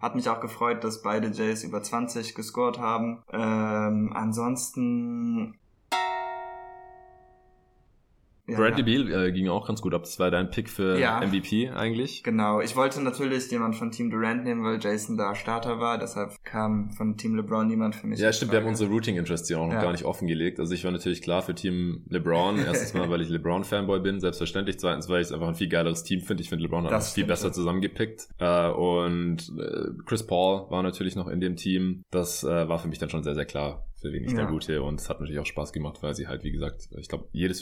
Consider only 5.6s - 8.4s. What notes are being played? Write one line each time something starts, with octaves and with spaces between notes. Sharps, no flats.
F#4 E5 F5 A#5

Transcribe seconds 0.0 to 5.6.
Hat mich auch gefreut, dass beide Jays über 20 gescored haben. Ähm, ansonsten...